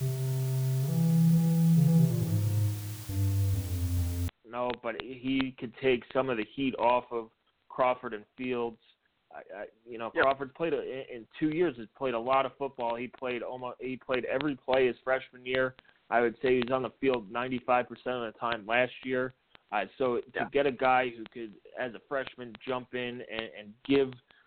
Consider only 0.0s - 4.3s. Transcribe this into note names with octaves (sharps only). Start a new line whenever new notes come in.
C3
C#3
E3
E3
C#3
E3
C3
A#2
G#2
G2
F2
F2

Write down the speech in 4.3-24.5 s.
No, but he could take some of the heat off of Crawford and Fields. I, I, you know, yep. Crawford's played a, in two years. Has played a lot of football. He played almost. He played every play his freshman year. I would say he was on the field 95% of the time last year. Uh, so yeah. to get a guy who could, as a freshman, jump in and, and give